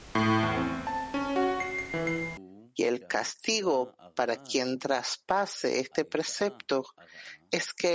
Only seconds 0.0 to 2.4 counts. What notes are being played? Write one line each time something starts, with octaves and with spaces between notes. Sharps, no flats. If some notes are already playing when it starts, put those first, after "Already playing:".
A2
E2
C4
A5
C#4
F#4
C7
C7
E3
C7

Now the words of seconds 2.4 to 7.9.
Y el castigo para quien traspase este precepto es que